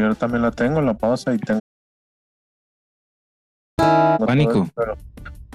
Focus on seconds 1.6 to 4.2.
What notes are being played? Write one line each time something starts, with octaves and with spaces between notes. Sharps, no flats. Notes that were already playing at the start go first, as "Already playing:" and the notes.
D#3 C#4 E4